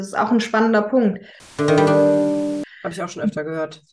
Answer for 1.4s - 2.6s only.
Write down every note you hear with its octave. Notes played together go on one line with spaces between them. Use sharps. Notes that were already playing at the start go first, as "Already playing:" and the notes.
D3
D#3
G3
D4